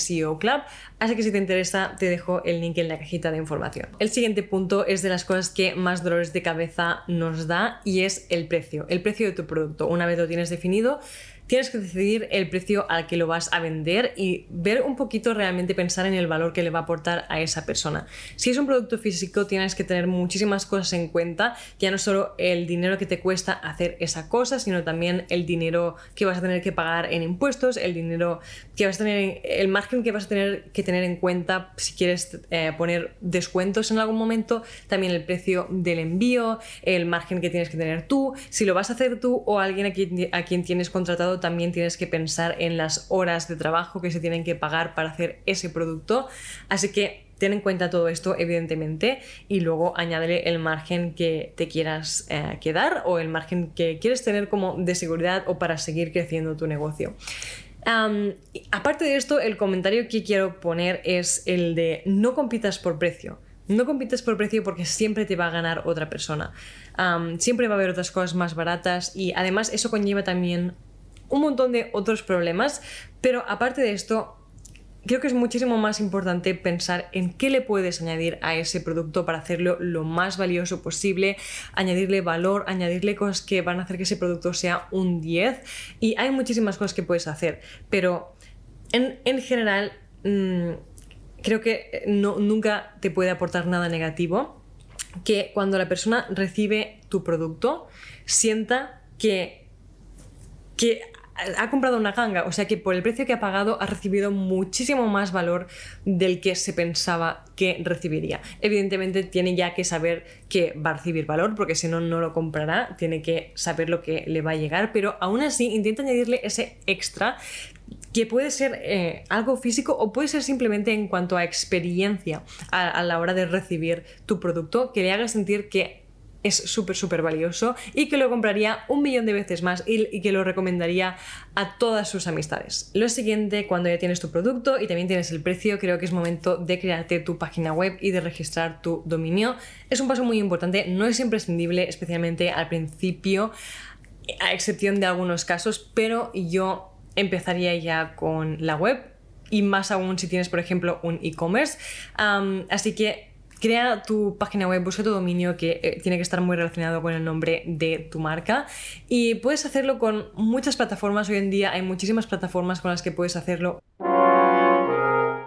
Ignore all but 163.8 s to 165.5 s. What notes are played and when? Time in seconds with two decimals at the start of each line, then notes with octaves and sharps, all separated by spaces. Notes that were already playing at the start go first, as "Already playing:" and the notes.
164.01 F#3 G3 B3 C#4 F4
164.86 C3 G#4 A#4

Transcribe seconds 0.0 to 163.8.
CEO Club. Así que si te interesa, te dejo el link en la cajita de información. El siguiente punto es de las cosas que más dolores de cabeza nos da y es el precio. El precio de tu producto. Una vez lo tienes definido, tienes que decidir el precio al que lo vas a vender y ver un poquito realmente pensar en el valor que le va a aportar a esa persona. Si es un producto físico, tienes que tener muchísimas cosas en cuenta, ya no solo el dinero que te cuesta hacer esa cosa, sino también el dinero que vas a tener que pagar en impuestos, el dinero que vas a tener, el margen que vas a tener que tener en cuenta si quieres eh, poner descuentos en algún momento, también el precio del envío, el margen que tienes que tener tú, si lo vas a hacer tú o alguien a quien, a quien tienes contratado también tienes que pensar en las horas de trabajo que se tienen que pagar para hacer ese producto. Así que ten en cuenta todo esto, evidentemente, y luego añádele el margen que te quieras eh, quedar o el margen que quieres tener como de seguridad o para seguir creciendo tu negocio. aparte de esto, el comentario que quiero poner es el de no compitas por precio. No compites por precio porque siempre te va a ganar otra persona. siempre va a haber otras cosas más baratas y además eso conlleva también un montón de otros problemas, pero aparte de esto, creo que es muchísimo más importante pensar en qué le puedes añadir a ese producto para hacerlo lo más valioso posible, añadirle valor, añadirle cosas que van a hacer que ese producto sea un 10 y hay muchísimas cosas que puedes hacer, pero en, general mm, creo que no, nunca te puede aportar nada negativo que cuando la persona recibe tu producto sienta que que ha comprado una ganga, o sea que por el precio que ha pagado ha recibido muchísimo más valor del que se pensaba que recibiría. Evidentemente tiene ya que saber que va a recibir valor, porque si no, no lo comprará, tiene que saber lo que le va a llegar, pero aún así intenta añadirle ese extra que puede ser eh, algo físico o puede ser simplemente en cuanto a experiencia a la hora de recibir tu producto, que le haga sentir que es súper, súper valioso y que lo compraría un millón de veces más y, que lo recomendaría a todas sus amistades. Lo siguiente, cuando ya tienes tu producto y también tienes el precio, creo que es momento de crearte tu página web y de registrar tu dominio. Es un paso muy importante, no es imprescindible, especialmente al principio, a excepción de algunos casos, pero yo empezaría ya con la web y más aún si tienes, por ejemplo, un e-commerce. así que Crea tu página web, busca tu dominio que eh, tiene que estar muy relacionado con el nombre de tu marca y puedes hacerlo con muchas plataformas. Hoy en día hay muchísimas plataformas con las que puedes hacerlo